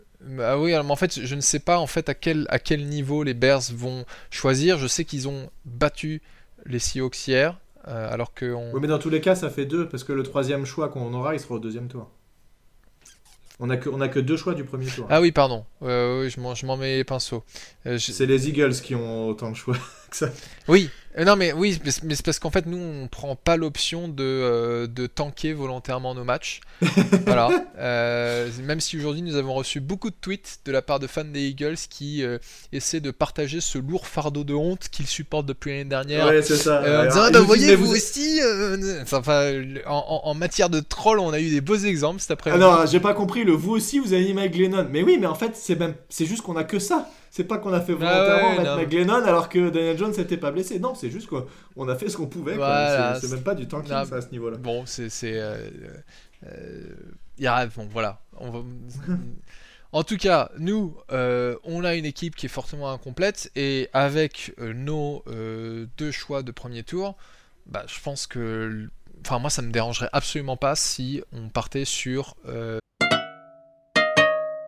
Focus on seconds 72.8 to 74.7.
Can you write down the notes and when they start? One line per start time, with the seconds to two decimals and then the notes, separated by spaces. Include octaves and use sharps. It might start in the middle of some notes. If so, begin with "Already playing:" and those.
73.01 F5
73.11 E5 F#5
73.96 D#5 F5
74.17 C#5 D#5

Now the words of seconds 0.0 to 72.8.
Ah oui, alors, en fait, je ne sais pas en fait à quel, à quel niveau les Bears vont choisir. Je sais qu'ils ont battu les Seahawks hier, alors que. Oui, mais dans tous les cas, ça fait deux parce que le troisième choix qu'on aura, il sera au deuxième tour. On n'a que, on a que deux choix du premier tour. Ah oui, pardon. Euh, je m'en mets les pinceaux. Euh, c'est les Eagles qui ont autant de choix ça. Oui, euh, non, mais oui, mais c'est parce qu'en fait, nous, on prend pas l'option de, euh, de tanker volontairement nos matchs. voilà. Euh, même si aujourd'hui, nous avons reçu beaucoup de tweets de la part de fans des Eagles qui essaient de partager ce lourd fardeau de honte qu'ils supportent depuis l'année dernière. Ouais, c'est ça. en disant, bah, voyez, vous, aussi. Enfin, en, en, matière de troll, on a eu des beaux exemples cet après-midi. Ah non, j'ai pas compris. Le vous aussi, vous avez Mike Glennon. Mais oui, mais en fait, c'est même, c'est juste qu'on a que ça. C'est pas qu'on a fait ah volontairement mettre Glennon alors que Daniel Jones n'était pas blessé. Non, c'est juste qu'on a fait ce qu'on pouvait. c'est même pas du tanking à ce niveau-là. Bon, c'est. Euh, euh, bon, voilà. en tout cas, nous, euh, on a une équipe qui est fortement incomplète et avec nos deux choix de premier tour, bah, je pense que. Enfin, moi, ça me dérangerait absolument pas si on partait sur